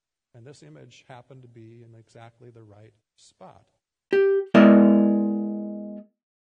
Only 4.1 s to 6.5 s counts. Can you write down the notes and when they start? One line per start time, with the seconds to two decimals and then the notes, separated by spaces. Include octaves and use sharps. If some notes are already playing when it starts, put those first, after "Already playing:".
4.13 G4
4.55 G#3 B3 E4 A#4 D5 E5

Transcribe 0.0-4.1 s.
And this image happened to be in exactly the right spot.